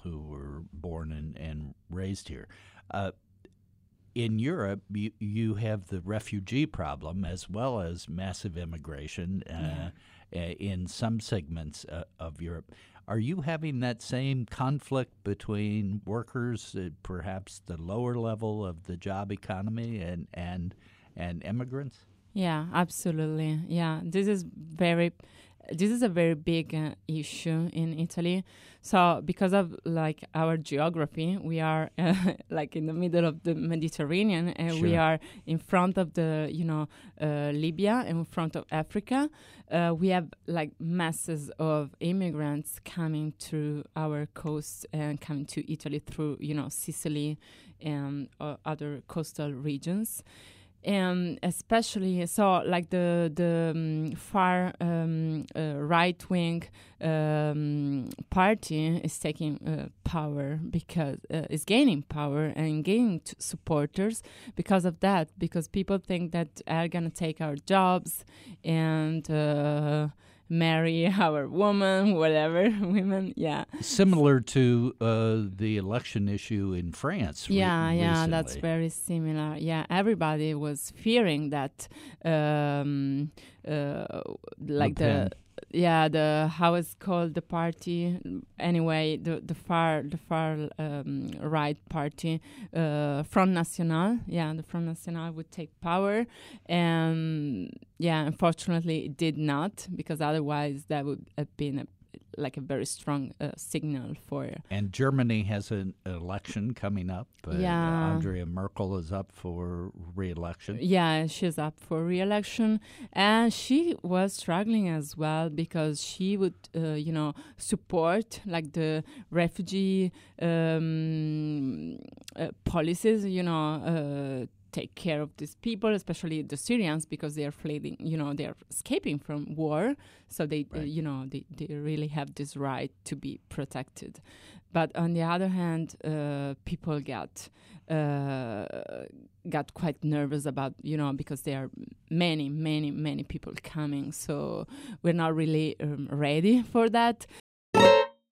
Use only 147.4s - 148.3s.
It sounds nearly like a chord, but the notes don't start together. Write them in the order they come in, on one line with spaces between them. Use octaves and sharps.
A4 A5 A#5 C#5 C5